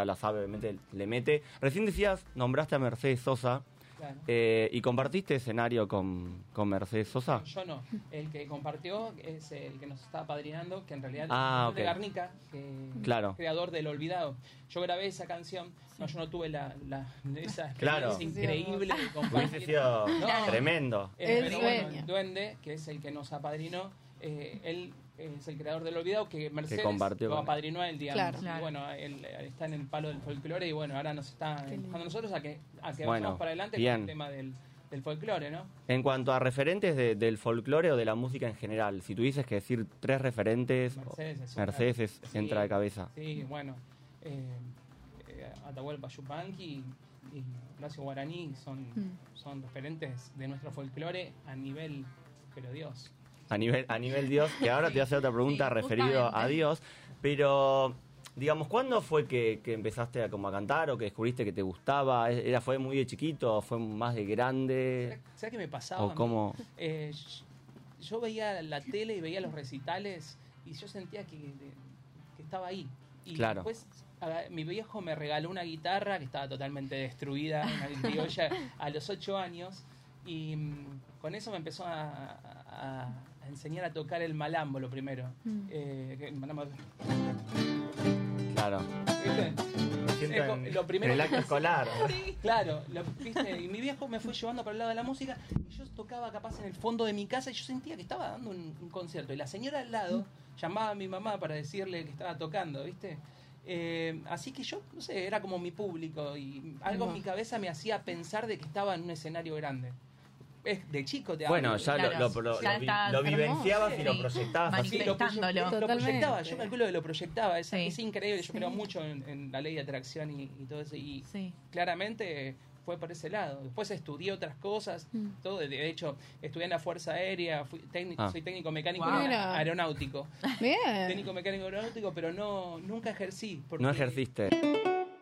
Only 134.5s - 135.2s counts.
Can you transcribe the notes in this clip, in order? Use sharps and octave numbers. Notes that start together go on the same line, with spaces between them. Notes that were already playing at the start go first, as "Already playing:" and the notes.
E4
D4
A4
F#4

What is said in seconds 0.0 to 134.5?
la sabe obviamente le mete. Recién decías, nombraste a Mercedes Sosa Claro. eh, y compartiste escenario con, con Mercedes Sosa. Yo no. El que compartió es el que nos está padrinando, que en realidad Ah, es de. Garnica, que Claro. creador del Olvidado. Yo grabé esa canción, no, yo no tuve la, la esa Claro. experiencia increíble de Hubiese compartir. sido No. tremendo. El pero bueno, sueño. el Duende, que es el que nos apadrinó, eh, él es el creador del Olvidado, que Mercedes compartió lo apadrinó a él, digamos. Claro. Y bueno, él, eh, está en el palo del folclore y bueno, ahora nos está empujando a nosotros a que, a que Bueno, vayamos para adelante bien. con el tema del, del folclore, ¿no? En cuanto a referentes de- del folclore o de la música en general, si tuvieses que decir tres referentes, Mercedes es, Mercedes una- es- entra de cabeza. Sí, bueno. Eh, eh, Atahualpa Yupanqui y Horacio Guaraní son, Mm. son referentes de nuestro folclore a nivel, pero Dios. A nivel, a nivel Dios, que ahora te voy a hacer otra pregunta Sí, referido a. Dios, pero digamos, ¿cuándo fue que, que empezaste a, como a cantar o que descubriste que te gustaba? ¿Era, ¿Fue muy de chiquito o fue más de grande? ¿Sabes qué me pasaba? ¿O cómo? Eh, yo veía la tele y veía los recitales y yo sentía que, que estaba ahí. Y Claro. después mi viejo me regaló una guitarra que estaba totalmente destruida, una criolla, a los ocho años. Y mm, con eso me empezó a, a- a enseñar a tocar el malambo, lo primero. Eh, que el malambo- Claro. en- lo primero en el acto escolar. Claro, lo- ¿viste? y mi viejo me fue llevando para el lado de la música y yo tocaba capaz en el fondo de mi casa y yo sentía que estaba dando un, un concierto. Y la señora al lado llamaba a mi mamá para decirle que estaba tocando, ¿viste? Eh, así que yo, no sé, era como mi público y algo en mi cabeza me hacía pensar de que estaba en un escenario grande. Es de chico te Bueno, ya lo- Claro, lo, lo- ya lo vi- está lo hermoso. vivenciabas y lo Sí. proyectabas así. Sí, lo, proyectaba, yo calculo que lo proyectaba, es, Sí. es increíble, yo creo mucho en, en la ley de atracción y, y todo eso, y Sí. claramente fue por ese lado. Después estudié otras cosas, Mm. todo, de- hecho, estudié en la Fuerza Aérea, fui técnico, Ah. soy técnico mecánico Wow. Aeronáutico. Bien. Técnico mecánico aeronáutico, pero no nunca ejercí. porque- No ejerciste.